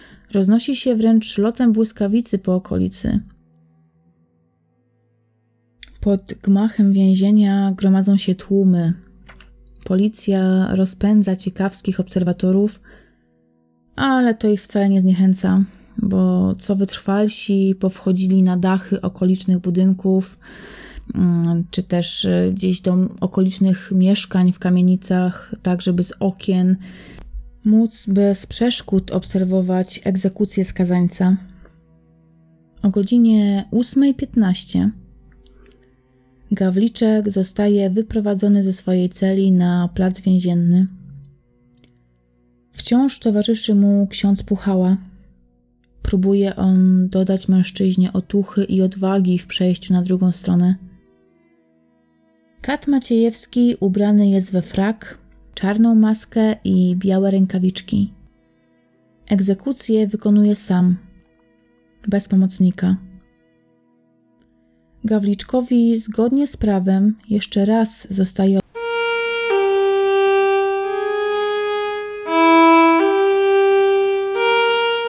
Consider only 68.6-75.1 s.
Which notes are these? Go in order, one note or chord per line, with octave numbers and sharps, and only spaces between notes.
A#4
G4
G#4
E4
G4
A#4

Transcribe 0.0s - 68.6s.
roznosi się wręcz lotem błyskawicy po okolicy. Pod gmachem więzienia gromadzą się tłumy. Policja rozpędza ciekawskich obserwatorów, ale to ich wcale nie zniechęca, bo co wytrwalsi powchodzili na dachy okolicznych budynków, mm, czy też e, gdzieś do okolicznych mieszkań w kamienicach, tak żeby z okien móc bez przeszkód obserwować egzekucję skazańca. O godzinie 8.15 Gawliczek zostaje wyprowadzony ze swojej celi na plac więzienny. Wciąż towarzyszy mu ksiądz Puchała. Próbuje on dodać mężczyźnie otuchy i odwagi w przejściu na drugą stronę. Kat Maciejewski ubrany jest we frak, czarną maskę i białe rękawiczki. Egzekucję wykonuje sam, bez pomocnika. Gawliczkowi zgodnie z prawem jeszcze raz zostaje